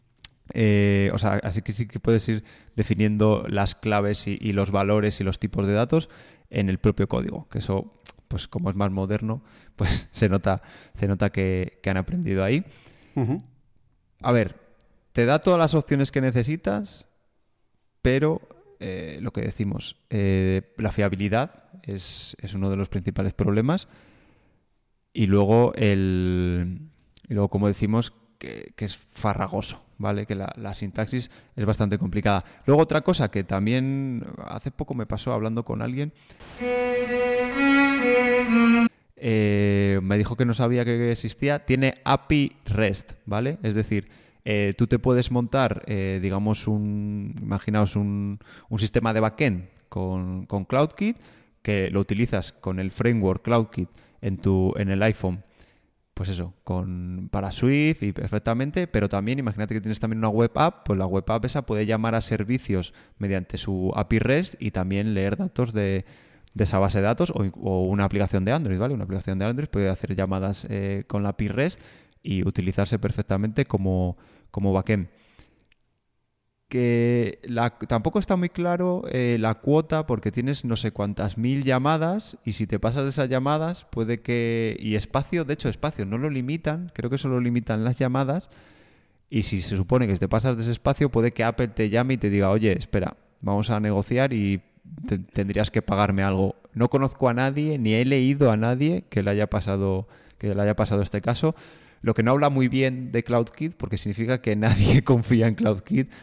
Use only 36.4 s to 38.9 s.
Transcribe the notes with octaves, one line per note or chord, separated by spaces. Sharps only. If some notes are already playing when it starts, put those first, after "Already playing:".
B3
B3
C#4
B3
A#3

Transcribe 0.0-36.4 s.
o sea, así que sí que puedes ir definiendo las claves y, los valores y los tipos de datos en el propio código, que eso, pues como es más moderno, pues se nota, se nota que, han aprendido ahí. A ver, te da todas las opciones que necesitas, pero eh, lo que decimos, eh, la fiabilidad es, uno de los principales problemas y luego el y luego como decimos que, es farragoso, ¿vale? Que la, sintaxis es bastante complicada. Luego otra cosa que también hace poco me pasó hablando con alguien,